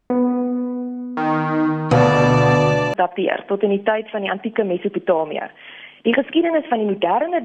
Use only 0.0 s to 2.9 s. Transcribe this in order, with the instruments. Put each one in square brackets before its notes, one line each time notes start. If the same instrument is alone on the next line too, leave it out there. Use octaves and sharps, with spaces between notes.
[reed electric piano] B3
[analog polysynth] D#3
[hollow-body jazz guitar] D2 [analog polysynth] B2 [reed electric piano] B4 F5 [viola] D5 A5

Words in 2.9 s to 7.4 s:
dateer tot in die tyd van die antieke Mesopotamië. Die geskiedenis van die moderne